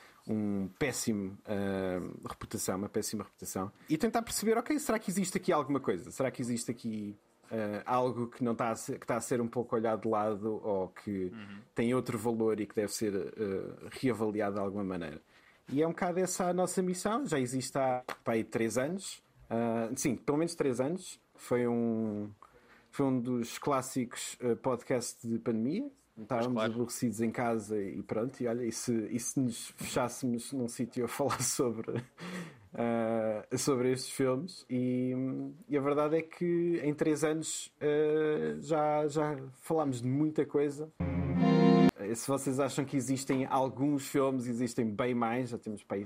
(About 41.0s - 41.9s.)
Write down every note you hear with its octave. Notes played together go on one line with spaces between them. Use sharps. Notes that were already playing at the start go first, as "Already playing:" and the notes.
Already playing: F2 C#3 F3
E3 G3 C4 F4 A#4